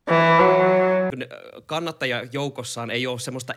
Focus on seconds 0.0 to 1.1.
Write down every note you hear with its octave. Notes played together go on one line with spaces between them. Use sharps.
E3
F#3